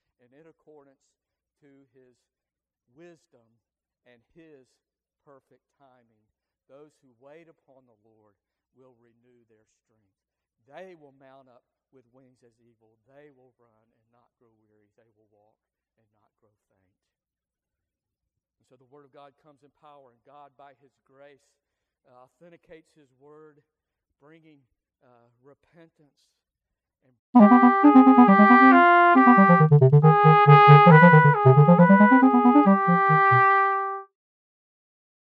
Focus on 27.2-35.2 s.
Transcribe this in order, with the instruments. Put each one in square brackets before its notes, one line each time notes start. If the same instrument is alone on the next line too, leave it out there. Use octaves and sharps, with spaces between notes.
[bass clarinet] B3
[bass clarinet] G#3 [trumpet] G4
[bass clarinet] B3
B3
[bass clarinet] D4 [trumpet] G#4
[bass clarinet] C4
C4
B3
[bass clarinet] G3 [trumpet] G4
[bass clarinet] G#3
B3
C4
[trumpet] F4
[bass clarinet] C4 [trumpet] G4
[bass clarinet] B3
G3
F3
D#3
D3
C3
D3
[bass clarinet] D#3 [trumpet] G#4
[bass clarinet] D#3
[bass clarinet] D3 [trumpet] G#4
[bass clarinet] D3
F3
[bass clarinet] D#3 [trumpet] B4
[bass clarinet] F3
D#3
D3
[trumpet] G#4
[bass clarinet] C3
D3
F3
[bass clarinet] F3 [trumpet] B4
[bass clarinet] G3
G#3
C4
[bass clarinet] C4 [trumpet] G#4
[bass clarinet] B3
B3
D4
[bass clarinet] G3 [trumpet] G4
[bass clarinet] F3
D#3
B2